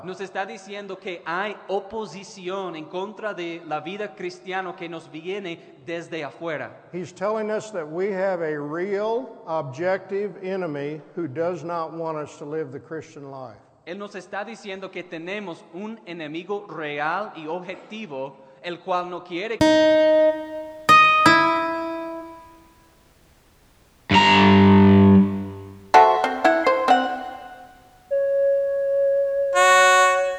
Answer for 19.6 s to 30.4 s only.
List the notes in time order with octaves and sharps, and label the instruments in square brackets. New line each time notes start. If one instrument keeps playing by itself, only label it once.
[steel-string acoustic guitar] D#4
[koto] D#5
E4
[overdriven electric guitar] G2 A#5
[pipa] F#4 A4 C5 E5
C4
E4 F#5
C5
C4 F#5
[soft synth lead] C#5
[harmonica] F#4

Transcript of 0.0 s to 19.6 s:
Nos está diciendo que hay oposición en contra de la vida cristiana que nos viene desde afuera. He's telling us that we have a real, objective enemy who does not want us to live the Christian life. Él nos está diciendo que tenemos un enemigo real y objetivo, el cual no quiere